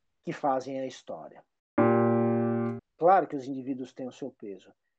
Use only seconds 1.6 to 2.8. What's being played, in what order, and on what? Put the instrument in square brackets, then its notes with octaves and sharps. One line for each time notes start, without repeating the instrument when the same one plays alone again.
[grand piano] A#2 G4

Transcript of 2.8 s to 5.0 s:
Claro que os indivíduos têm o seu peso,